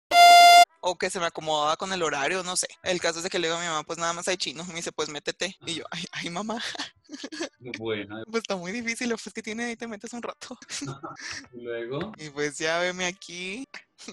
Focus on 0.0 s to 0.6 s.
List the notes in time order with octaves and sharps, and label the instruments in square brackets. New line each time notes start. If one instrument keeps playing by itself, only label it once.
[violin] F5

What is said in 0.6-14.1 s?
o que se me acomodaba con el horario, no sé. El caso es de que le digo a mi mamá, pues nada más hay chino. Me dice, pues métete. Y yo, ay, ay mamá. Bueno. Pues está muy difícil, pues que tiene ahí te metes un rato. luego. Y pues ya veme aquí.